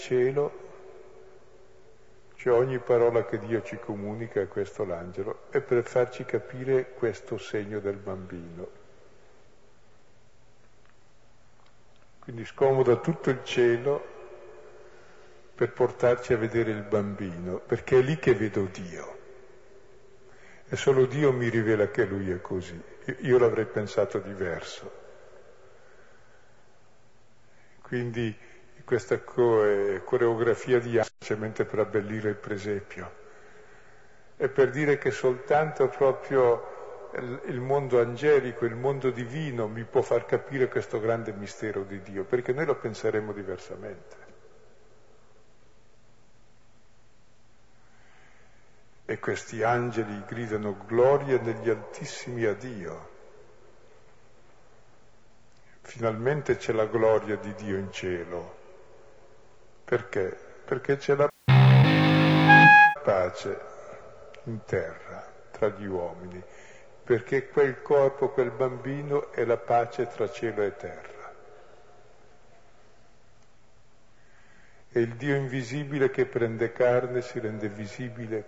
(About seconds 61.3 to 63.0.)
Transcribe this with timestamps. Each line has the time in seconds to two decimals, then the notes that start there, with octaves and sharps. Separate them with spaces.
61.49 C2
61.84 D#3 C4
62.49 G#5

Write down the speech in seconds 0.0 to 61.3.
cielo, cioè ogni parola che Dio ci comunica è questo l'angelo, è per farci capire questo segno del bambino. Quindi scomoda tutto il cielo per portarci a vedere il bambino, perché è lì che vedo Dio. E solo Dio mi rivela che lui è così. Io l'avrei pensato diverso. Quindi questa co- coreografia di semplicemente per abbellire il presepio. È per dire che soltanto proprio il mondo angelico, il mondo divino mi può far capire questo grande mistero di Dio, perché noi lo penseremo diversamente. E questi angeli gridano gloria negli altissimi a Dio. Finalmente c'è la gloria di Dio in cielo. Perché? Perché c'è la